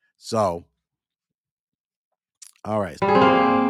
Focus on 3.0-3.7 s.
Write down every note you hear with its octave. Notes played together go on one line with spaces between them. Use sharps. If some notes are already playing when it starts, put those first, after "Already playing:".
G3
G#4
C4
A#3